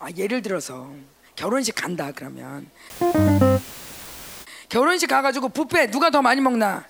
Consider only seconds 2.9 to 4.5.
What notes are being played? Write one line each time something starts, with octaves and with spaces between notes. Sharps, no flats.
F4
G2 D#4
D4
C4